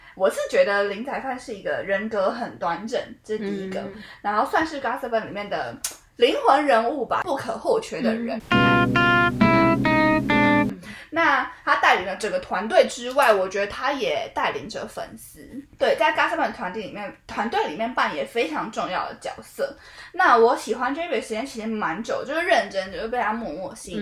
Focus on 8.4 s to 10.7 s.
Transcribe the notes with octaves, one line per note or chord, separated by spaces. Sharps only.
C#2 B2 G3 F4
F4
C2 B2 G#3 C#4 E4
D#4
B2 G#3 C4 D4